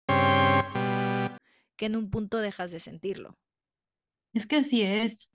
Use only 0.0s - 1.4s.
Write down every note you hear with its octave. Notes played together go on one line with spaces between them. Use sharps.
G2 C#3 C4 C#5 G5 C6
B2 G3